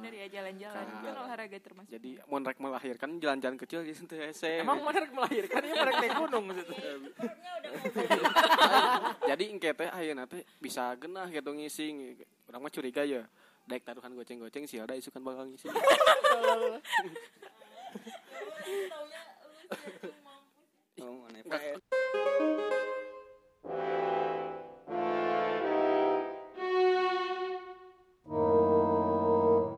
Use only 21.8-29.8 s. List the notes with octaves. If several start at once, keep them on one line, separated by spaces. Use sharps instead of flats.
C5
G#4
C#5
D#4
G#4
C5
D2 G2 E3 C4 F#4 G4
G#2 D3 E3 A3 F4
G#2 F3 B3 D#4 E4 G4
F#4
F#2 A2 D#3 A#3 D#4 E4